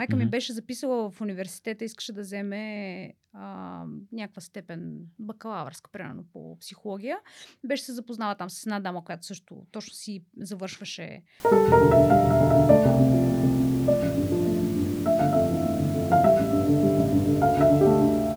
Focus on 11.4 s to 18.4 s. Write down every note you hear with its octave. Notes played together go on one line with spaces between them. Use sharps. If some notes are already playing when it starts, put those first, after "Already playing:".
A#4
G3 A4
E1
A#4
D2
E5
D3
G3 F5
E1 E5
D2
D3 E5
A3 D5
C2
C3
F3
A3
C2
C3
F3
A3 D5
A1
G2
F3
A3
A1
G2
F3
A3 E5
G1 F5
F2 E5
E3
A3
G1
F2
E3 F5
G3 E5
A1
G2
D3
G3
A1
G2
D3
D2 F5
D2 E5
D3
G4
A3
D2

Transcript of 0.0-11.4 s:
майка ми беше записала в университета, искаше да вземе а, някаква степен бакалавърска, примерно по психология. Беше се запознала там с една дама, която също точно си завършваше